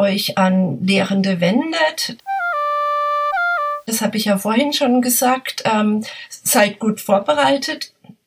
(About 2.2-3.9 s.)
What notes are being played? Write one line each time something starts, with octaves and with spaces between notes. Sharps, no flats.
G5
F5
D5
G5
F5
D5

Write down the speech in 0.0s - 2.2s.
euch an Lehrende wendet,